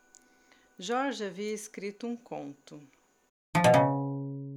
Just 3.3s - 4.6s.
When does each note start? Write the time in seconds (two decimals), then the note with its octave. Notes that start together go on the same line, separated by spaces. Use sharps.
3.55 F3
3.64 B2
3.74 C#3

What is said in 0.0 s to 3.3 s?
Jorge havia escrito um conto.